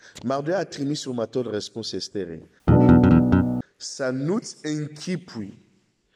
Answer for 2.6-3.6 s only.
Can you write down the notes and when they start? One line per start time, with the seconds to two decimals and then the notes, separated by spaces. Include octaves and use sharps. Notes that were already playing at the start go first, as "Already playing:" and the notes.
2.67 B1 E2 B2 F#3 B3 D4
2.89 E2
3.04 F#2
3.11 E2
3.32 F#2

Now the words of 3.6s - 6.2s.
Să nu-ți închipui